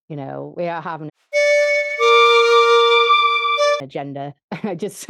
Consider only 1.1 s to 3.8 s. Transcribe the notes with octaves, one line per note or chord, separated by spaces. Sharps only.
D5 C#7
A#4 D6
D6
D5